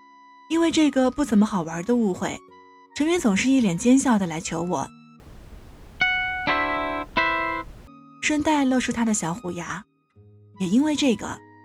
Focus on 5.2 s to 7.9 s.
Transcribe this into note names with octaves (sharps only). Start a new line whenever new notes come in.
F#5
D4 E4 F#4 C5 C#5 E5
E4 B4 C5 E5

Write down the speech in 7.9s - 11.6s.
顺带露出他的小虎牙。也因为这个，